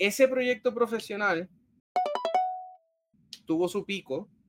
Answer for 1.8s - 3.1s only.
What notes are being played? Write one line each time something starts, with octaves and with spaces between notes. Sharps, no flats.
F#5
D5
B5
E5
F#5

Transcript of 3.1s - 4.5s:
tuvo su pico